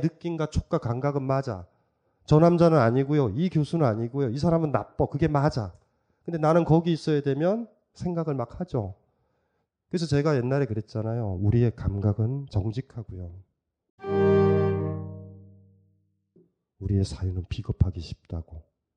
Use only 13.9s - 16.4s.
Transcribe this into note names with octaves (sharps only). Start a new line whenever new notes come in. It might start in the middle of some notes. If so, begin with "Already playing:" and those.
G2 D#3 G3 G4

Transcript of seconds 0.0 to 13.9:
느낌과 촉과 감각은 맞아. 저 남자는 아니고요. 이 교수는 아니고요. 이 사람은 나빠. 그게 맞아. 근데 나는 거기 있어야 되면 생각을 막 하죠. 그래서 제가 옛날에 그랬잖아요. 우리의 감각은 정직하고요.